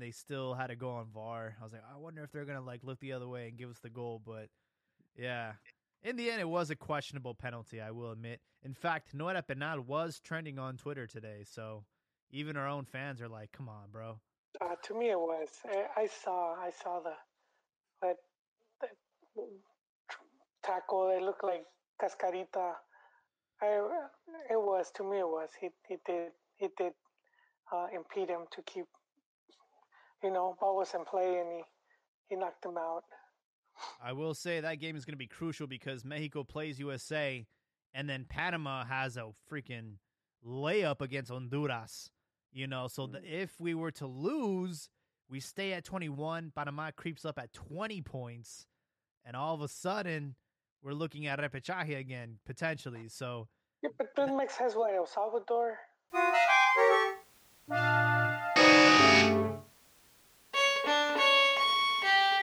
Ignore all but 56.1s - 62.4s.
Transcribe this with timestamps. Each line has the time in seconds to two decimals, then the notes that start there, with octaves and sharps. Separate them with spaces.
56.14 F4 F#4 D#6
56.33 E5 F5 A#5 D#6 E6 F#6
56.48 G5 G#5 C6 D6
56.64 C6
56.77 G4 A#4 C#5
56.90 G4 A4 C#6
57.70 A#2 D4 D#5 F5 A5
58.56 D#4 F#4 G#4 B4 C5 D5 D#6
58.98 G2 C#3 A3 G4
60.54 C#5
60.86 D4
61.17 C#5
61.58 C#6
62.04 G4